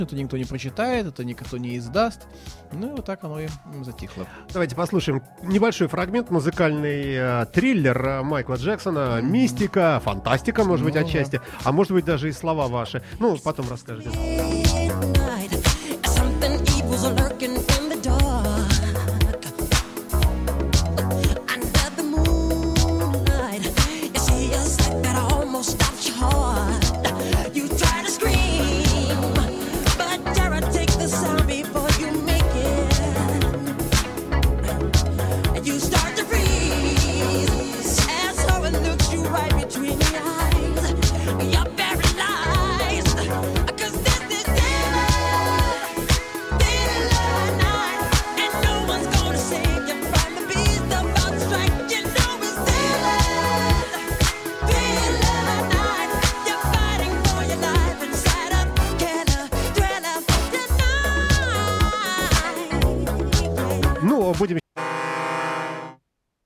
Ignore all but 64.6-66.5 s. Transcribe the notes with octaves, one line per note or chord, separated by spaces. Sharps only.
C3 D#3 E3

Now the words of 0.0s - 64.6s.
это никто не прочитает, это никто не издаст. Ну и вот так оно и затихло. Давайте послушаем небольшой фрагмент, музыкальный э, триллер э, Майкла Джексона, мистика, фантастика, может быть, Ну, да. отчасти, а может быть, даже и слова ваши. Ну, потом расскажете. Будем